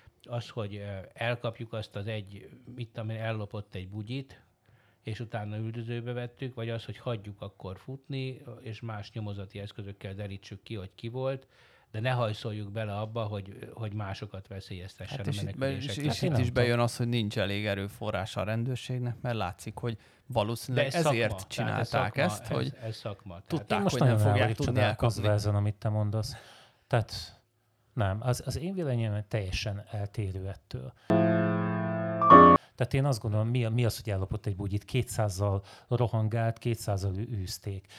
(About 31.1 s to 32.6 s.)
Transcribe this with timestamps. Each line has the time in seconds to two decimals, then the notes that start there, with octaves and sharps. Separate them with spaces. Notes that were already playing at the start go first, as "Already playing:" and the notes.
Already playing: A2 F3 G#3
32.22 D6
32.30 F2 F3 G#3 D4 C#6